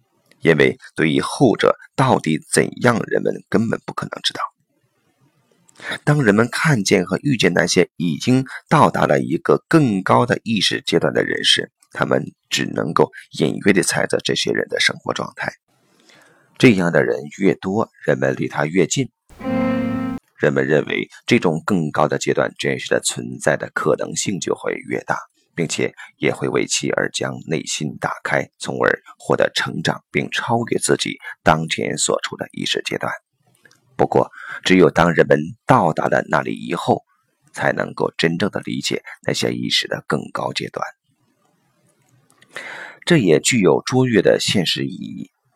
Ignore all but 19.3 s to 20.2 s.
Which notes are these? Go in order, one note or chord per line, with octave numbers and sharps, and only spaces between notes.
A2 F#3 A#3 C4